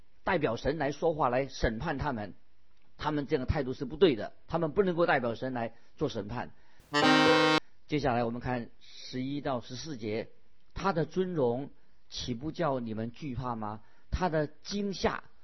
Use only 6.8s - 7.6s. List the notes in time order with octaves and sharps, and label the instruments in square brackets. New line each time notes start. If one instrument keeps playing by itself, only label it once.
[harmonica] D3
[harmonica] D#3 [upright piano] C4
[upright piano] B4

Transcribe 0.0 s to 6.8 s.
代表神来说话来审判他们，他们这样的态度是不对的，他们不能够代表神来做审判。”